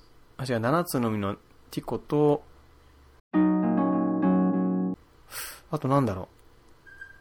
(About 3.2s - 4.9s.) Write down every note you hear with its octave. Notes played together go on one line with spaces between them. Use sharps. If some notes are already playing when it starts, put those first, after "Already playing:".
F#3 D#4
A#2
C#4
A#2
F#3 C#4
F#3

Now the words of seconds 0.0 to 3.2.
あ、違う、七つの実のティコと、